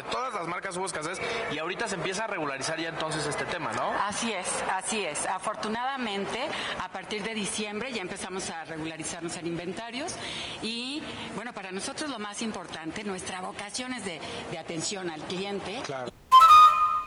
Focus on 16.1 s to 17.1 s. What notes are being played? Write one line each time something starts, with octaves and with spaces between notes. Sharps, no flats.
C6
E6
D#6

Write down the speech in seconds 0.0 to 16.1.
todas las marcas hubo escasez y ahorita se empieza a regularizar ya entonces este tema, ¿no? Así es, así es. Afortunadamente, a partir de diciembre ya empezamos a regularizarnos en inventarios y, bueno, para nosotros lo más importante, nuestra vocación es de, de atención al cliente Claro.